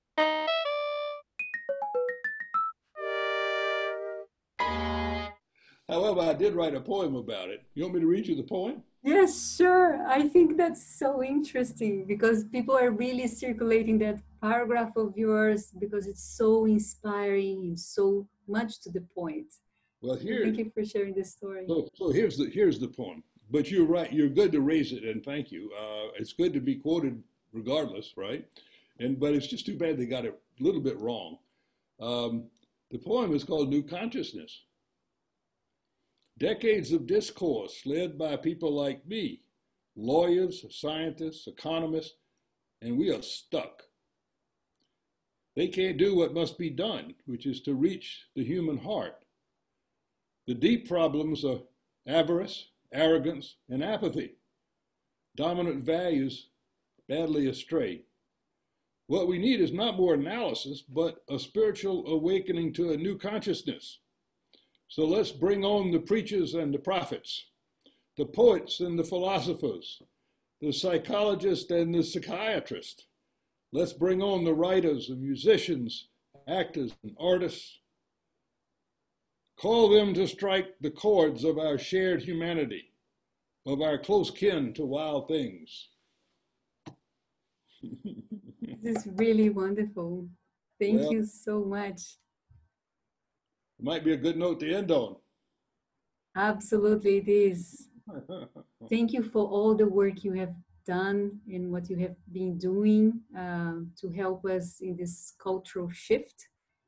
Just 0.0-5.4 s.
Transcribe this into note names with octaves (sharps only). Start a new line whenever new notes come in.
D#4
E5
D5
D#7
A#6
C#5
G#5
B4
A#6
A6
A#6
E6
G4 A#4 D5 D#5
D#2 G#4 D#5 B5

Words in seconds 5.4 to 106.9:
However, I did write a poem about it. You want me to read you the poem? Yes, sure. I think that's so interesting because people are really circulating that paragraph of yours because it's so inspiring and so much to the point. Well, here. Thank you for sharing this story. So, so here's the here's the poem. But you're right. You're good to raise it, and thank you. Uh, it's good to be quoted, regardless, right? And but it's just too bad they got it a little bit wrong. Um, the poem is called New Consciousness. Decades of discourse led by people like me, lawyers, scientists, economists, and we are stuck. They can't do what must be done, which is to reach the human heart. The deep problems are avarice, arrogance, and apathy, dominant values badly astray. What we need is not more analysis, but a spiritual awakening to a new consciousness. So let's bring on the preachers and the prophets, the poets and the philosophers, the psychologists and the psychiatrists. Let's bring on the writers and musicians, actors and artists. Call them to strike the chords of our shared humanity, of our close kin to wild things. this is really wonderful. Thank well, you so much. It might be a good note to end on. Absolutely, it is. Thank you for all the work you have done and what you have been doing uh, to help us in this cultural shift,